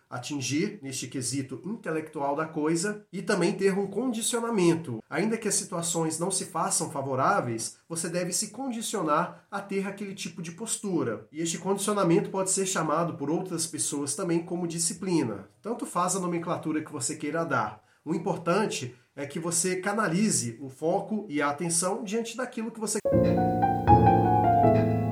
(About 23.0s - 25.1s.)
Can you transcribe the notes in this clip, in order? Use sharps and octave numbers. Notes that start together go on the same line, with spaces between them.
C#5
A#1 A2 F3 A#3 C5
F#5
G5
A#1 A2 F3 A#3 G#5
G5
F#5
F5
A2 E3 G#3 B3 E5